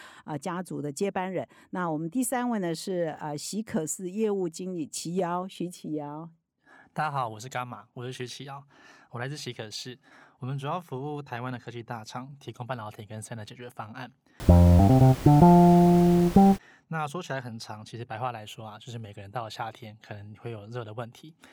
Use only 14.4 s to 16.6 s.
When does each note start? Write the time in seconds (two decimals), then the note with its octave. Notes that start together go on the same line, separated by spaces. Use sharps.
14.49 F2
14.79 G2
14.89 C3
15.01 C3
15.26 D3
15.42 F3
16.36 G3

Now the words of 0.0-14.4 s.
啊家族的接班人。那我们第三位呢是呃喜可是业务经理齐瑶，徐齐瑶。大家好，我是伽马，我是徐齐瑶，我来自喜可是。我们主要服务台湾的科技大厂，提供半导体跟三的解决方案。